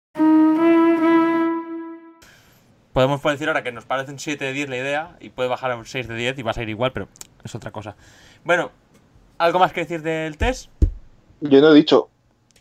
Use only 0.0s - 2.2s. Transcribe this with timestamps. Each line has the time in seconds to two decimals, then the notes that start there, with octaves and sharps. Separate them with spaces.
0.17 D#4
0.59 E4
1.01 E4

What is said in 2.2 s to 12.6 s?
podemos decir ahora que nos parece un 7 de 10 la idea y puede bajar a un 6 de 10 y va a ir igual, pero es otra cosa. Bueno, ¿algo más que decir del test? yo no he dicho.